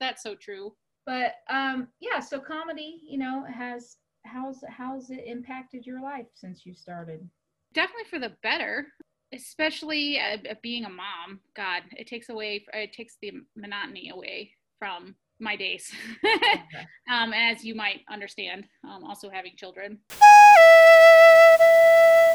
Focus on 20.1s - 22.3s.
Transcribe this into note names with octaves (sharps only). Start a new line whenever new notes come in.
G#5
E5
E5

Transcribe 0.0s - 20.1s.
That's so true. but um yeah, so comedy, you know, has how's how's it impacted your life since you started? Definitely for the better, especially uh, uh, being a mom. God, it takes away, it takes the monotony away from my days. um, as you might understand, um, also having children.